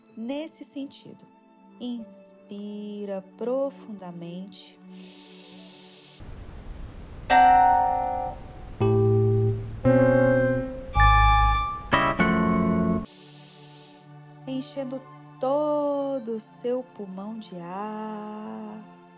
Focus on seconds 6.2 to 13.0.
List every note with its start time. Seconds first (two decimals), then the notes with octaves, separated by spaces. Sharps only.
7.30 C4 D4 F#5 A#5
8.81 A2 G4
9.85 B2 C4 C#4 C5
10.96 G#1 G#5 D6 A6
11.93 C#3 G3 E4 C#5 D#5 E5
12.19 F#2 F3 A3 F#5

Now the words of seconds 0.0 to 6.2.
nesse sentido. Inspira profundamente,